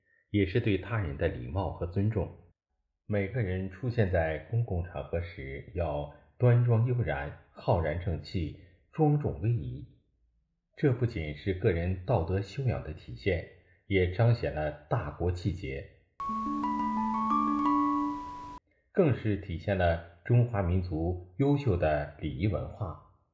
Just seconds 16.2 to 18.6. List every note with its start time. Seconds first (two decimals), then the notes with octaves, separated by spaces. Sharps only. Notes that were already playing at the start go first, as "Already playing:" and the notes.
Already playing: C#6
16.29 A3
16.46 D4
16.62 A3 B5
16.79 A3 B5
16.96 A3 A5
17.13 A3 C#6
17.30 D4 D6
17.48 D4
17.59 C#6
17.65 D4 B5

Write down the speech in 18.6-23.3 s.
更是体现了中华民族优秀的礼仪文化。